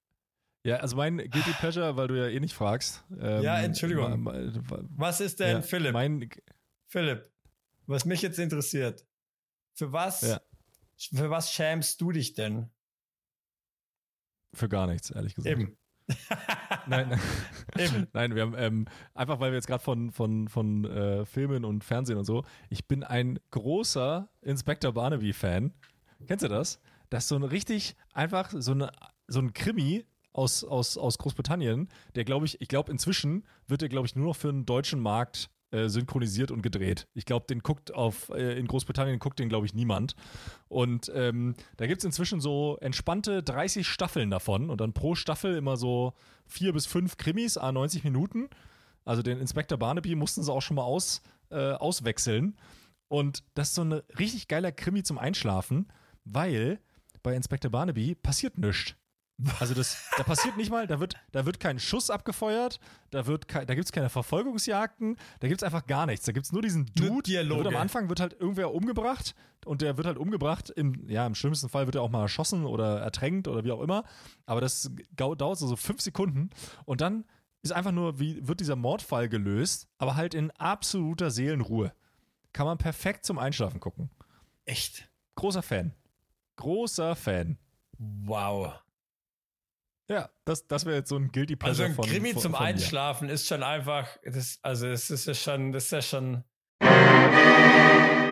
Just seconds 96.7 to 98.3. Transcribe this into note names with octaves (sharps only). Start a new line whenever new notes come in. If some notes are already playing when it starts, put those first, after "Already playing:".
C3 D#3 F#3 A#3 C4
D3 D#3 B3 G4 D#5